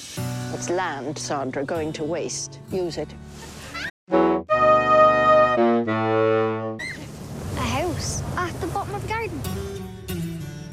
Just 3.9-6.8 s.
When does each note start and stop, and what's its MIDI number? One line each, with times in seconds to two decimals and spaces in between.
4.11 4.36 40
4.11 4.36 52
4.11 4.36 54
4.51 5.53 38
4.51 5.53 47
4.51 5.53 75
5.57 5.79 46
5.87 6.76 45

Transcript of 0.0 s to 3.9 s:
It's land, Sandra, going to waste. Use it.